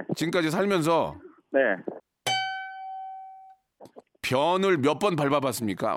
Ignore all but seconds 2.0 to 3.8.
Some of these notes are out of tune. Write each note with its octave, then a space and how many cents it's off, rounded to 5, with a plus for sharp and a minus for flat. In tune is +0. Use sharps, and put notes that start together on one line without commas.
G5 -45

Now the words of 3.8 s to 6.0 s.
변을 몇 번 밟아봤습니까?